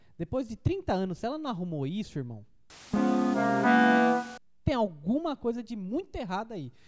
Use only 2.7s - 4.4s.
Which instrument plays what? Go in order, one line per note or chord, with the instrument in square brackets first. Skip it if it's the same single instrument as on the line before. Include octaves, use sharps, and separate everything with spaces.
[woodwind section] F3 B3 [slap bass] G#3 C#4
[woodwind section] C3 [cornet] A#3
[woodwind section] E3 A#3 [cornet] B3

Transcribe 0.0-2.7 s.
depois de 30 anos, se ela não arrumou isso, irmão,